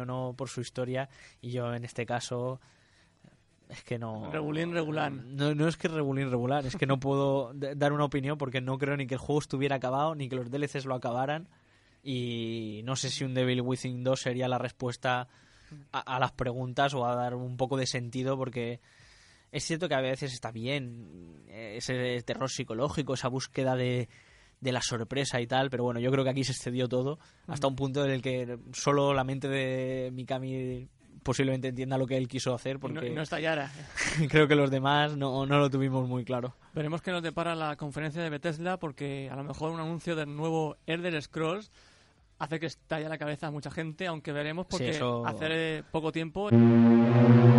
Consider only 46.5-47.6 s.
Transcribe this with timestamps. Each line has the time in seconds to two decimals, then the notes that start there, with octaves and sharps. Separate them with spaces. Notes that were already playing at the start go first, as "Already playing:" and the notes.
Already playing: A#2
47.01 B2